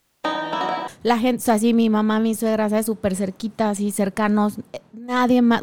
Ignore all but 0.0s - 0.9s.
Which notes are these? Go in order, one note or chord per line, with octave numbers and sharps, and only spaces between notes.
E3 D#4
A#3 E4
F#4
E4